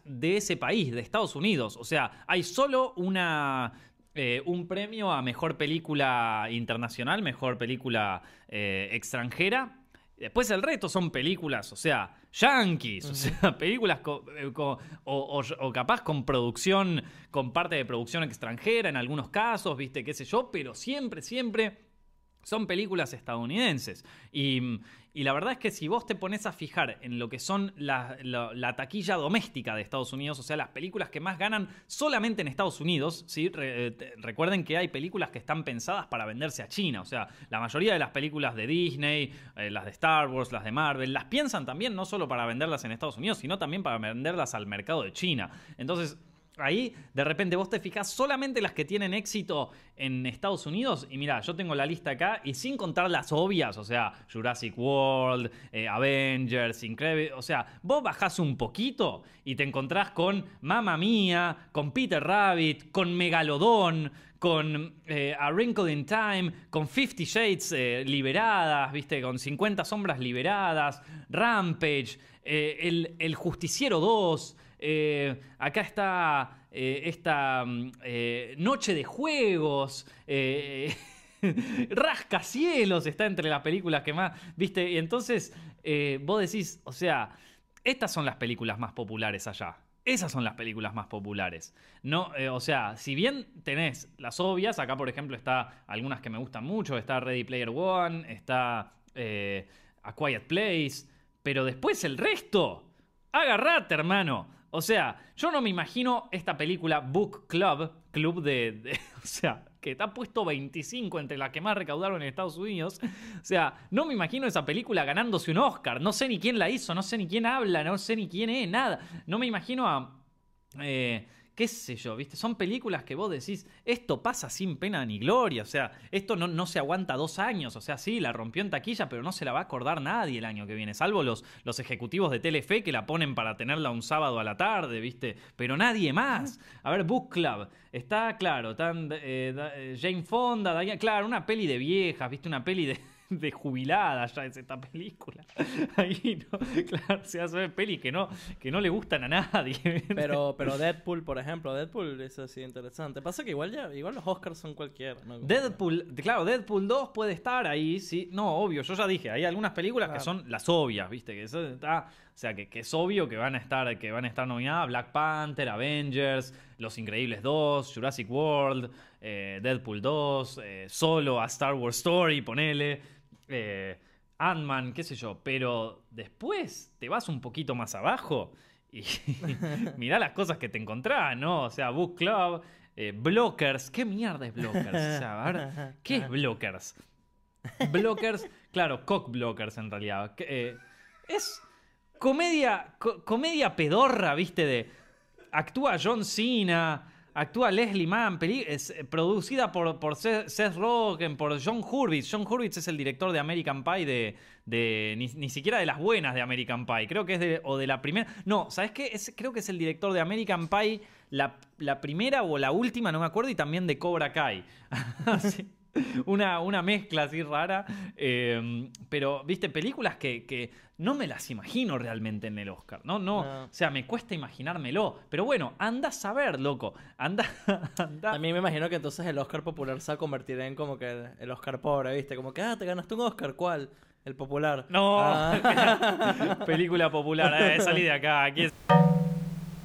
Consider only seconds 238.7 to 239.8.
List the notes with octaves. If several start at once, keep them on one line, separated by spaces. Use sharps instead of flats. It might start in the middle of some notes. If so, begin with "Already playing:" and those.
D#3 F3 B4 D5 F#5 A#5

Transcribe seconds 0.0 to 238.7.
de ese país, de Estados Unidos. O sea, hay solo una eh, un premio a mejor película internacional, mejor película eh, extranjera. Después el resto son películas, o sea, yankees, o sea, películas co- co- o, o- o capaz con producción, con parte de producción extranjera en algunos casos, viste, qué sé yo, pero siempre, siempre son películas estadounidenses. Y, y la verdad es que si vos te pones a fijar en lo que son la, la- la taquilla doméstica de Estados Unidos, o sea, las películas que más ganan solamente en Estados Unidos, ¿sí? Te- recuerden que hay películas que están pensadas para venderse a China. O sea, la mayoría de las películas de Disney, eh, las de Star Wars, las de Marvel, las piensan también no solo para venderlas en Estados Unidos, sino también para venderlas al mercado de China. Entonces, Ahí, de repente, vos te fijás solamente las que tienen éxito en Estados Unidos. Y mira, yo tengo la lista acá. Y sin contar las obvias, o sea, Jurassic World, eh, Avengers, Incredible. O sea, vos bajás un poquito y te encontrás con Mamma Mía, con Peter Rabbit, con Megalodón, con eh, A Wrinkle in Time, con 50 Shades eh, liberadas, ¿viste? Con 50 sombras liberadas, Rampage, el, el Justiciero 2. Eh, acá está eh, esta mm, eh, Noche de Juegos. Rascacielos está entre las películas que más. ¿Viste? Y entonces vos decís, o sea, estas son las películas más populares allá. Esas son las películas más populares. No, o sea, si bien tenés las obvias, acá por ejemplo está algunas que me gustan mucho, está Ready Player One, está A Quiet Place, pero después el resto, agarrate hermano. O sea, yo no me imagino esta película Book Club, club de, o sea, que está puesto 25 entre las que más recaudaron en Estados Unidos. O sea, no me imagino esa película ganándose un Oscar. No sé ni quién la hizo, no sé ni quién habla, no sé ni quién es, nada. No me imagino a... eh, qué sé yo, ¿viste? Son películas que vos decís, esto pasa sin pena ni gloria, o sea, esto no, no se aguanta dos años, o sea, sí, la rompió en taquilla, pero no se la va a acordar nadie el año que viene, salvo los, los ejecutivos de Telefe que la ponen para tenerla un sábado a la tarde, ¿viste? Pero nadie más. A ver, Book Club, está claro, están eh, eh, Jane Fonda, Diane- claro, una peli de viejas, ¿viste? Una peli de de jubilada ya es esta película. Ahí no, claro, se hace peli que no, que no le gustan a nadie. Pero, pero Deadpool, por ejemplo, Deadpool es así interesante. Pasa que igual ya, igual los Oscars son cualquiera, Deadpool, claro, Deadpool 2 puede estar ahí, sí. No, obvio, yo ya dije, hay algunas películas que son las obvias, ¿viste? Que eso está, o sea, que, que es obvio que van a estar que van a estar nominadas Black Panther, Avengers, Los Increíbles 2, Jurassic World, eh, Deadpool 2, eh, Solo a Star Wars Story, ponele, eh, Ant-Man, qué sé yo, pero después te vas un poquito más abajo y mirá las cosas que te encontrás, ¿no? O sea, Book Club, eh, Blockers, ¿qué mierda es Blockers? O sea, ¿qué es Blockers? Blockers, claro, cock blockers en realidad. Eh, es comedia, co- comedia pedorra, viste, de actúa John Cena, actúa Leslie Mann, producida por, Seth Rogen, por John Hurwitz. John Hurwitz es el director de American Pie de, ni, ni siquiera de las buenas de American Pie. Creo que es de, o de la primera. No, ¿sabes qué? Es, creo que es el director de American Pie, la, la primera o la última, no me acuerdo, y también de Cobra Kai. Así- una, una mezcla así rara. eh, pero, viste, películas que, que no me las imagino realmente en el Oscar. No, no, No. O sea, me cuesta imaginármelo. Pero bueno, anda a saber, loco. Anda, anda. También me imagino que entonces el Oscar popular se va a convertir en como que el Oscar pobre, ¿viste? Como que, ah, te ganaste un Oscar, ¿cuál? El popular. No, Ah. película popular, eh, salí de acá, ¿quién